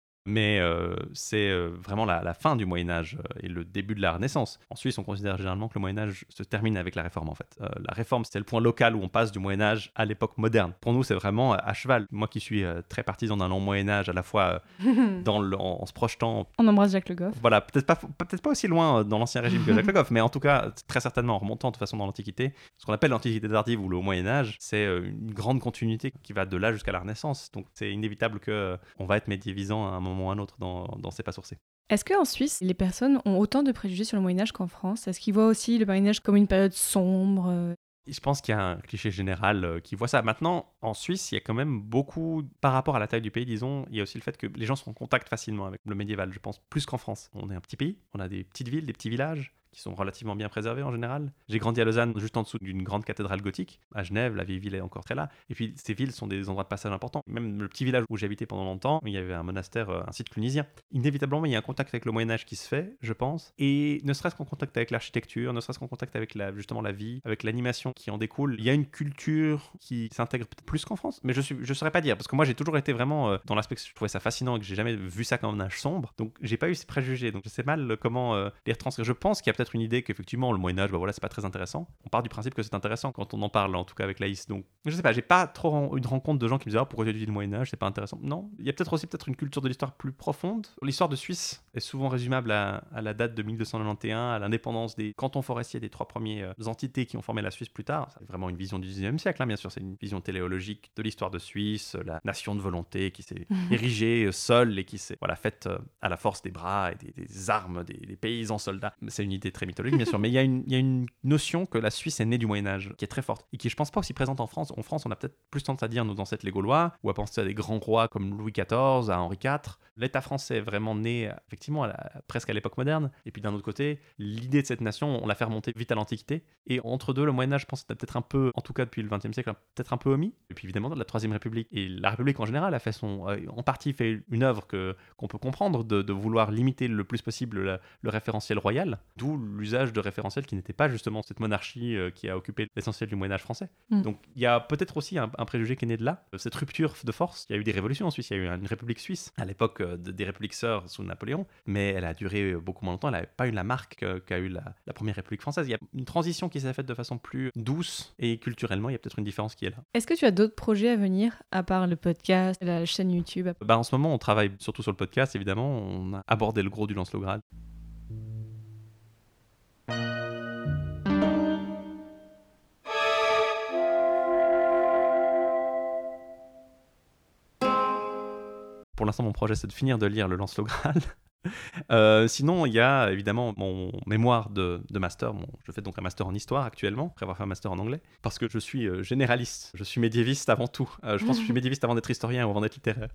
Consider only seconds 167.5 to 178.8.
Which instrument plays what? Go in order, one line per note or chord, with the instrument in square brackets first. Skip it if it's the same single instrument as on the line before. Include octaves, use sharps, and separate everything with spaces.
[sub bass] A1
A2
[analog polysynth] A#2 D#5 F#6
[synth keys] A#1 F2 D3
[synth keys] D#2 F#3 G6 [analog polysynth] G3 D4
[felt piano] D#4 [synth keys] D#5
[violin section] A4 D5 E5 D6 D#6 G#6
[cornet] C4 [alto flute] F4 [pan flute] E5
[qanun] G#3 C4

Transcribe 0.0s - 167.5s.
Mais euh, c'est euh, vraiment la, la fin du Moyen Âge euh, et le début de la Renaissance. En Suisse, on considère généralement que le Moyen Âge se termine avec la Réforme en fait. La Réforme, c'est le point local où on passe du Moyen Âge à l'époque moderne. Pour nous, c'est vraiment à cheval. Moi qui suis très partisan d'un long Moyen Âge, à la fois dans le- en, en se projetant On embrasse Jacques Le Goff. voilà, peut-être pas, peut-être pas aussi loin dans l'ancien régime que Jacques Le Goff, mais en tout cas, très certainement en remontant de toute façon dans l'Antiquité. Ce qu'on appelle l'Antiquité tardive ou le Moyen-Âge, c'est euh, une grande continuité qui va de là jusqu'à la Renaissance. Donc c'est inévitable que euh, on va être médiévisant à un moment ou un autre dans, dans C'est pas sourcé. Est-ce qu'en Suisse, les personnes ont autant de préjugés sur le Moyen-Âge qu'en France? Est-ce qu'ils voient aussi le Moyen-Âge comme une période sombre euh, Je pense qu'il y a un cliché général euh, qui voit ça. Maintenant, en Suisse, il y a quand même beaucoup, par rapport à la taille du pays, disons, il y a aussi le fait que les gens sont en contact facilement avec le médiéval, je pense, plus qu'en France. On est un petit pays, on a des petites villes, des petits villages sont relativement bien préservés en général. J'ai grandi à Lausanne, juste en dessous d'une grande cathédrale gothique. À Genève, la vieille ville est encore très là. Et puis, ces villes sont des endroits de passage importants. Même le petit village où j'habitais pendant longtemps, il y avait un monastère, euh, un site clunisien. Inévitablement, il y a un contact avec le Moyen-Âge qui se fait, je pense. Et ne serait-ce qu'en contact avec l'architecture, ne serait-ce qu'en contact avec justement la vie, avec l'animation qui en découle, il y a une culture qui s'intègre peut-être plus qu'en France. Mais je ne je saurais pas dire, parce que moi, j'ai toujours été vraiment euh, dans l'aspect que je trouvais ça fascinant et que j'ai jamais vu ça comme un âge sombre. Donc, j'ai pas eu ces préjugés. Donc, je sais mal comment euh, les retranscrire. Je pense qu'il y a peut-être une idée qu'effectivement, le Moyen-Âge, bah voilà, c'est pas très intéressant. On part du principe que c'est intéressant quand on en parle, en tout cas avec Laïs. Donc, je sais pas, j'ai pas trop de rencontre de gens qui me disaient, ah, pourquoi tu le Moyen-Âge, c'est pas intéressant. Non, il y a peut-être aussi peut-être une culture de l'histoire plus profonde. L'histoire de Suisse est souvent résumable à, à la date de 1291, à l'indépendance des cantons forestiers, des trois premières entités qui ont formé la Suisse plus tard. C'est vraiment une vision du 19e siècle, hein, bien sûr. C'est une vision téléologique de l'histoire de Suisse, la nation de volonté qui s'est érigée euh, seule et qui s'est voilà, faite euh, à la force des bras et des, des armes des, des paysans soldats. C'est une idée très mythologique, bien sûr, mais il y, a une- y a une notion que la Suisse est née du Moyen-Âge, qui est très forte, et qui, je pense, pas aussi présente en France. En France, on a peut-être plus tendance à dire nos ancêtres les Gaulois, ou à penser à des grands rois comme Louis XIV, à Henri IV. L'État français est vraiment né, effectivement, presque à l'époque moderne. Et puis d'un autre côté, l'idée de cette nation, on l'a fait remonter vite à l'Antiquité. Et entre deux, le Moyen-Âge, je pense, est peut-être un peu, en tout cas depuis le XXe siècle, peut-être un peu omis. Et puis évidemment, la Troisième République. Et la République en général a fait son, en partie fait une œuvre qu'on peut comprendre, de, vouloir limiter le plus possible le référentiel royal, d'où l'usage de référentiels qui n'était pas justement cette monarchie euh, qui a occupé l'essentiel du Moyen-Âge français. Mm. Donc il y a peut-être aussi un, un préjugé qui est né de là, euh, cette rupture de force. Il y a eu des révolutions en Suisse, il y a eu une république suisse à l'époque euh, de- des républiques sœurs sous Napoléon, mais elle a duré beaucoup moins longtemps, elle n'avait pas eu la marque que- qu'a eu la, la première république française. Il y a une transition qui s'est faite de façon plus douce et culturellement, il y a peut-être une différence qui est là. Est-ce que tu as d'autres projets à venir, à part le podcast, la chaîne YouTube? Bah, en ce moment, on travaille surtout sur le podcast, évidemment. On a abordé le gros du Lancelot Graal.